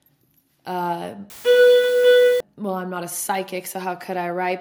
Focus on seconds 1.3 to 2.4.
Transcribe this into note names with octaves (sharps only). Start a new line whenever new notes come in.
B4
B4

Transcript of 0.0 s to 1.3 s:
Uh,